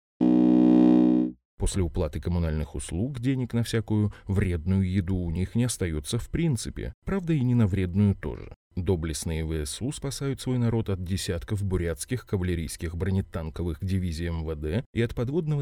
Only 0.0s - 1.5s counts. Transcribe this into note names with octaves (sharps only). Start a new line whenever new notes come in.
B1